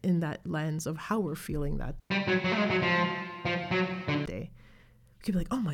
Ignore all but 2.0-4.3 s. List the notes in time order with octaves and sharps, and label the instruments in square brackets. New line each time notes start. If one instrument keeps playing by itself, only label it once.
[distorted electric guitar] G3
F#3
F#3
A3
G#3
F#3
F3
F3
F#3
D3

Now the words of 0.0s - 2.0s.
in that lens of how we're feeling that